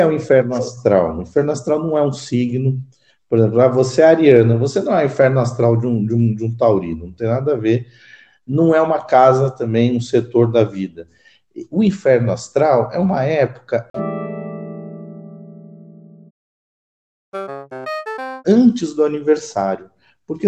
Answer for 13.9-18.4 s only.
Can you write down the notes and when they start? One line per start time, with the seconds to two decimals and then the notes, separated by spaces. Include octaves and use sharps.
13.94 E3 G#3 A3 G4 D5 E5
17.33 G3
17.47 C#3
17.71 C3
17.86 D#5
18.06 A4
18.18 C4